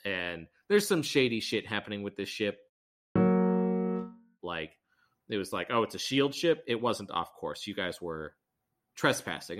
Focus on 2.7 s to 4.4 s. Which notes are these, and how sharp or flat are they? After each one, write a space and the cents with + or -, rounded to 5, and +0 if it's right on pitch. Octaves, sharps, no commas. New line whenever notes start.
F#3 +0 A#3 -10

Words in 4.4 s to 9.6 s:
Like it was like, oh, it's a shield ship. It wasn't off course. You guys were trespassing.